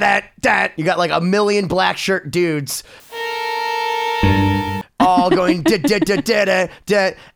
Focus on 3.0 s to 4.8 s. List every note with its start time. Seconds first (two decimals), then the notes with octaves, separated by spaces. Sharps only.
3.13 A4 A#4
4.23 G2